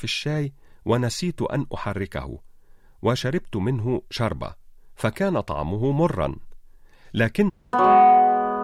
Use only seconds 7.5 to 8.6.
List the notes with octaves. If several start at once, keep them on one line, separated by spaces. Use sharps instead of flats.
B3
F#3
G#3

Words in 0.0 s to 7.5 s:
الشاي ونسيت أن أحركه وشربت منه شربة فكان طعمه مرا. لكن